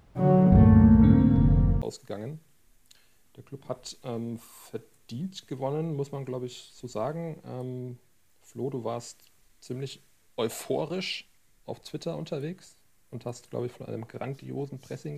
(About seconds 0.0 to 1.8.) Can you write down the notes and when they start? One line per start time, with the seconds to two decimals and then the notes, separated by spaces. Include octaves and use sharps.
0.16 D3 F#3
0.52 C2 F#2 A2 E3 A3 A#3
1.01 G#2 D3 C4
1.36 F1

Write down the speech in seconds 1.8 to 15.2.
ausgegangen. Der Club hat ähm, verdient gewonnen, muss man glaube ich so sagen. Ähm, Flo, du warst ziemlich euphorisch auf Twitter unterwegs und hast, glaube ich, von einem grandiosen Pressing